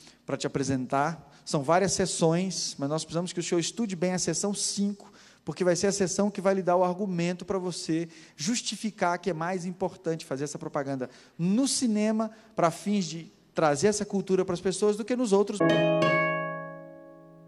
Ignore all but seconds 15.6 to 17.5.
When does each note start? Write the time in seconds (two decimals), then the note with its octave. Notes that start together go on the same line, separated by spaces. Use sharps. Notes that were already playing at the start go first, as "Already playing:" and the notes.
Already playing: E3 G#3 C#4 C#5
15.69 D#5
16.02 C#5